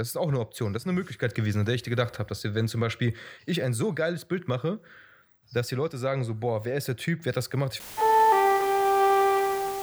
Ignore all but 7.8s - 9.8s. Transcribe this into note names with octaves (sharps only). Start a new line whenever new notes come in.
A4
G4
G4